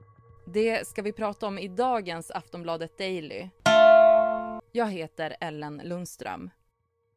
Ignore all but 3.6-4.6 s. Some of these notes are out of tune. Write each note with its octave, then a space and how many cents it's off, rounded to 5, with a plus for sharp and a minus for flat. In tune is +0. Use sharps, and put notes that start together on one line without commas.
A3 +0 F4 +0